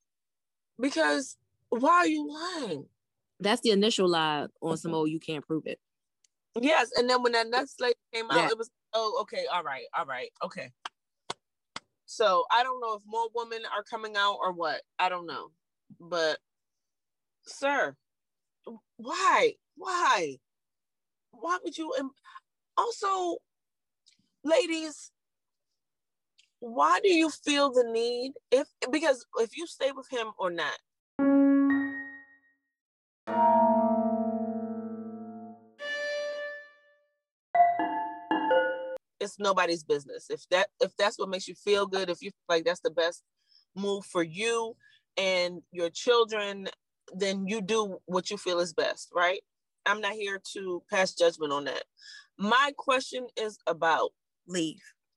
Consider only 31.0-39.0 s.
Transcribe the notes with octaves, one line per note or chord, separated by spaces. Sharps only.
C#4
A#6
A2 A#3
D5
F5
D#4
D#4
C5